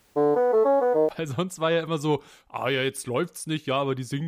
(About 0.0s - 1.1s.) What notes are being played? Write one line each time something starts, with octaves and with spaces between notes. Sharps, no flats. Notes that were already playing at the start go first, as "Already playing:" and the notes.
D3
B3
A3
C#4
B3
D#3